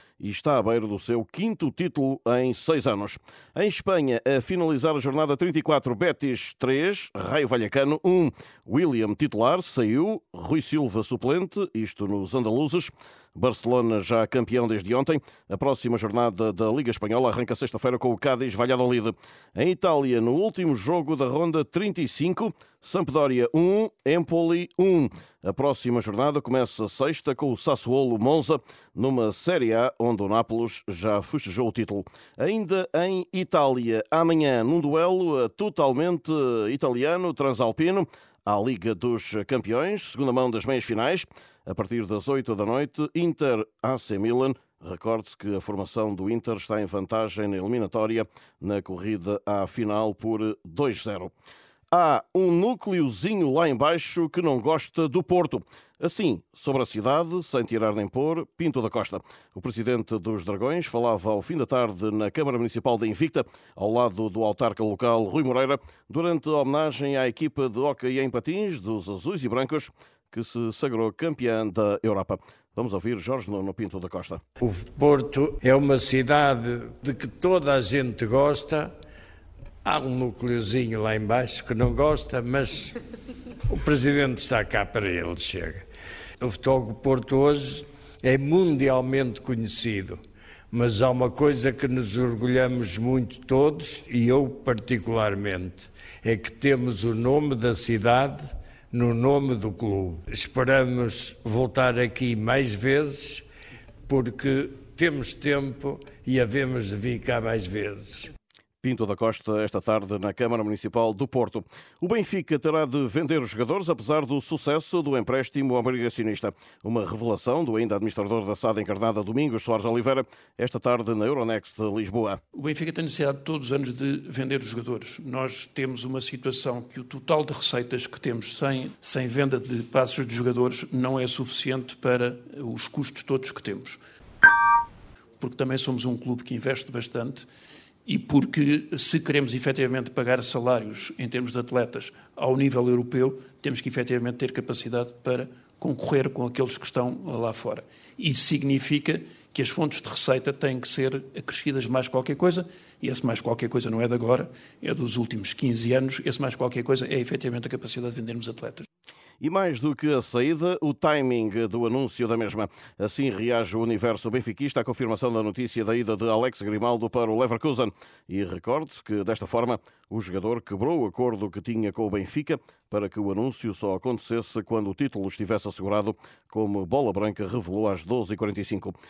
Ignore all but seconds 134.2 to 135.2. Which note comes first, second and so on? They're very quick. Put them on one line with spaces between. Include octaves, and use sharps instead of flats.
G6 A#5 D6